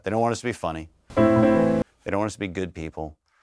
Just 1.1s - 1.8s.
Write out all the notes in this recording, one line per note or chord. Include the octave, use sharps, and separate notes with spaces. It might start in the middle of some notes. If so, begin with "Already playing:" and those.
A2 C4 E4
A2
C4 E4
E3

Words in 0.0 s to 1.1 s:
They don't want us to be funny.